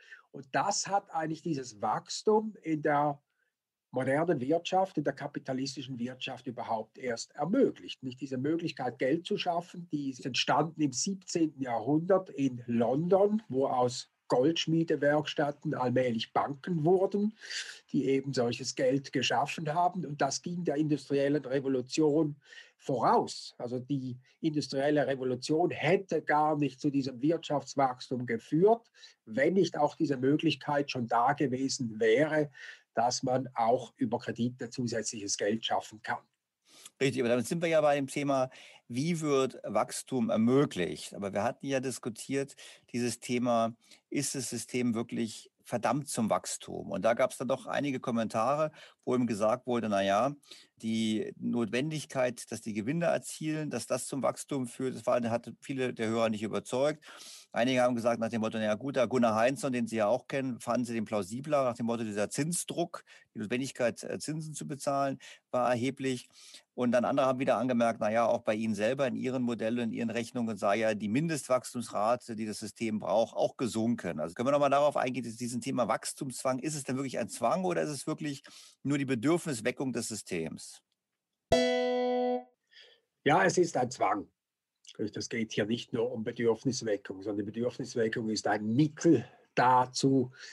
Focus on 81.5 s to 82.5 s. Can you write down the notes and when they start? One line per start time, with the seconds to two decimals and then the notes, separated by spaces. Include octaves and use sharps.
81.52 B3 E5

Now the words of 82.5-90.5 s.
Ja, es ist ein Zwang. Das geht hier nicht nur um Bedürfnisweckung, sondern die Bedürfnisweckung ist ein Mittel dazu,